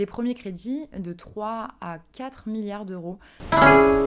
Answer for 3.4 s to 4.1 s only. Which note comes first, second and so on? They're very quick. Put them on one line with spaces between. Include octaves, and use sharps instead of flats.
E4 D4 C#4 G#4